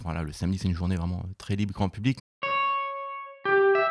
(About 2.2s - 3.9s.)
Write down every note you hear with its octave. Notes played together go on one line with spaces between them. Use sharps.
C#5
G4
E5